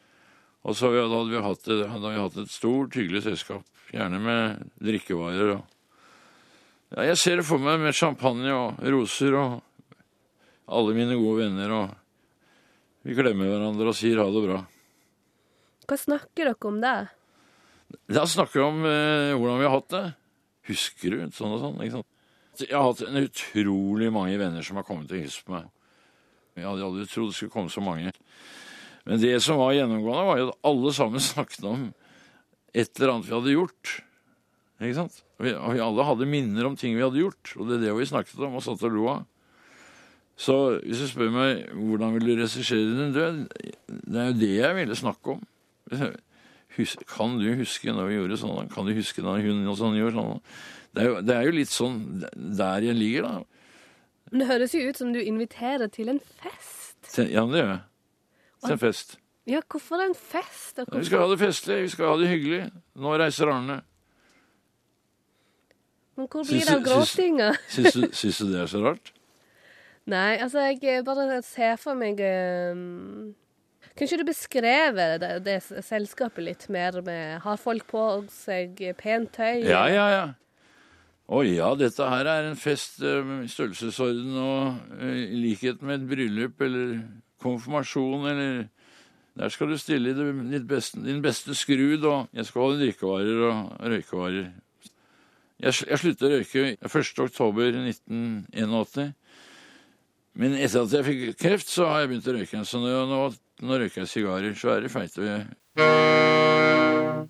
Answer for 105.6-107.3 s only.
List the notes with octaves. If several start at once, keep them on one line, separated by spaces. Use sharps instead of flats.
B2 D#3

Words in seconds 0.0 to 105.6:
Og så hadde vi hatt, hadde vi hatt et stort, hyggelig selskap. Gjerne med drikkevarer og ja, Jeg ser det for meg med champagne og roser og alle mine gode venner og Vi klemmer hverandre og sier ha det bra. Hva snakker dere om da? Da snakker vi om eh, hvordan vi har hatt det. Husker du? Sånn og sånn. ikke sant? Jeg har hatt en utrolig mange venner som har kommet og hilst på meg. Jeg hadde aldri trodd det skulle komme så mange. Men det som var gjennomgående, var jo at alle sammen snakket om et eller annet vi hadde gjort. Ikke sant? Vi, og vi alle hadde minner om ting vi hadde gjort, og det er det vi snakket om og satt og lo av. Så hvis du spør meg hvordan vil du regissere din død, det er jo det jeg ville snakke om. Husk, kan du huske når vi gjorde sånn? Kan du huske når hun og sånn gjorde sånn? Det er, jo, det er jo litt sånn der jeg ligger, da. Men det høres jo ut som du inviterer til en fest. Til, ja, det gjør jeg. Til en fest. Ja, hvorfor en fest? Hvorfor? Vi skal ha det festlig, vi skal ha det hyggelig. Nå reiser Arne. Men hvor blir det av gråtinga? Syns du, det er så rart? Nei, altså, jeg bare ser for meg um, Kunne ikke du beskrevet det, det selskapet litt mer med Har folk på seg pent tøy? Ja, ja, ja. Å ja, dette her er en fest i i størrelsesorden og eh, i likhet med et bryllup eller konfirmasjon eller Der skal du stille i det, beste, din beste skrud, og jeg skal holde drikkevarer og røykevarer. Jeg, jeg sluttet å røyke 1. oktober 1981. Men etter at jeg fikk kreft, så har jeg begynt å røyke. Så nå, nå, nå røyker jeg sigarer. Svære, feite